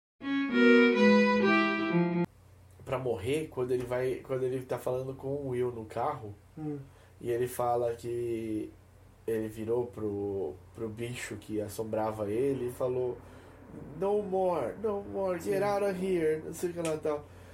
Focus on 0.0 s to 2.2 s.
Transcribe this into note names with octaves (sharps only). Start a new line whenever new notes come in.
C#4
B3 F#4 A#4
G#3 B4
E4 G4
F3